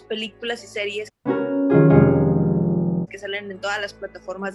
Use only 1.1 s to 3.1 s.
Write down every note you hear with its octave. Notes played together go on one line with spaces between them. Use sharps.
B3 C#4 F#4 A#4
D#3 F#3 F4 G#4
F1 G#3 F4 G#4 C#7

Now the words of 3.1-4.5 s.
que salen en todas las plataformas